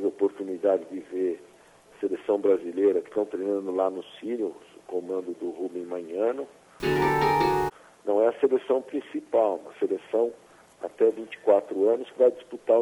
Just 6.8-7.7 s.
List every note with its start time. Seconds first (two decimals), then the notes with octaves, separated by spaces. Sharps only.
6.83 D3 F#3 B3 F#4 G#4
6.96 A#4
7.02 G4 A4
7.21 G#4 A#4
7.40 F#4 G#4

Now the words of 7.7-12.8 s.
Não é a seleção principal, uma seleção até 24 anos que vai disputar a